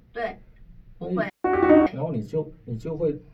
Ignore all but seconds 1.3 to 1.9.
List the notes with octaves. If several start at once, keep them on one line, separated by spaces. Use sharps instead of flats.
F#4
G4
F#4
D#4